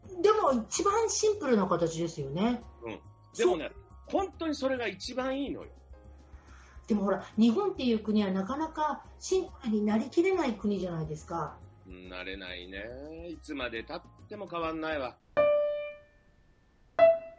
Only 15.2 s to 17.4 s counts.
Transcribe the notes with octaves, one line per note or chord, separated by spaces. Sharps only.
D5
E5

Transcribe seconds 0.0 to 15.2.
でも一番シンプルな形ですよね。うん。でもね、本当にそれが一番いいのよ。でもほら、日本っていう国はなかなかシンプルになりきれない国じゃないですか。うんなれないね。いつまで経っても変わんないわ。